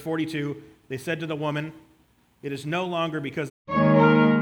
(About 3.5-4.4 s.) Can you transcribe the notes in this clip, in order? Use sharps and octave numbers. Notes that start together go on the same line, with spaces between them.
D#2 D#3 G#3 C#5
A#4